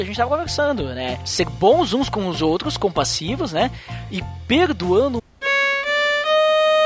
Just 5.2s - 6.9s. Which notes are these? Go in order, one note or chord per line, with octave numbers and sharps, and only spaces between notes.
C#5
D5
D#5